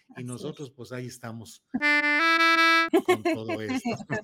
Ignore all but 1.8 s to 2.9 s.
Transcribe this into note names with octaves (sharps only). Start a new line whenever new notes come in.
D4
D4
E4
E4
E4